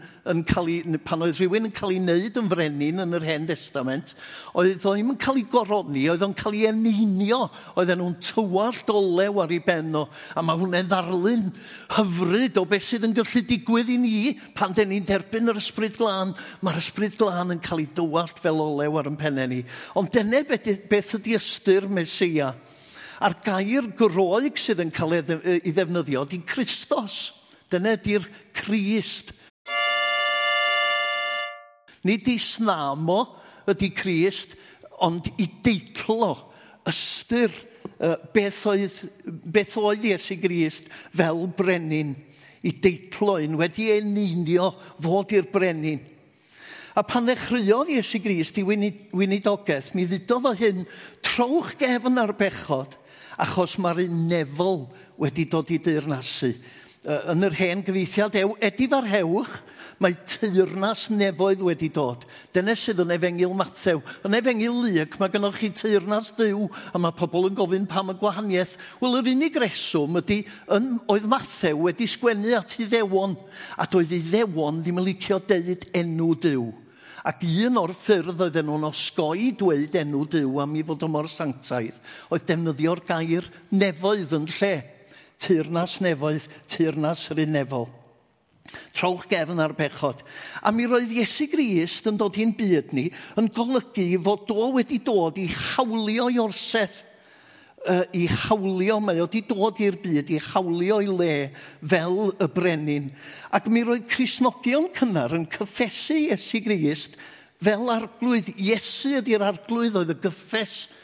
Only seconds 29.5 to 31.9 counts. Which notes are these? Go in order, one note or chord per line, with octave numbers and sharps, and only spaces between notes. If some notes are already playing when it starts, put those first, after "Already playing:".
D5 F5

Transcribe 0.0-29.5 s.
yn cael ei, pan oedd rhywun yn cael ei wneud yn frenin yn yr Hen Testament, oedd o'n ddim yn cael ei gorodni, oedd o'n cael ei eneinio, oedd nhw'n tywallt olew ar ei ben o, a mae hwnna'n ddarlun hyfryd o beth sydd yn gallu digwydd i ni pan den ni'n derbyn yr ysbryd glân. Mae'r ysbryd glân yn cael ei dywallt fel olew ar yn pennau ni. Ond dyna beth ydy ystyr Mesia. A'r gair groeg sydd yn cael ei ddefnyddio ydy Christos. Dyna ydy'r Crist.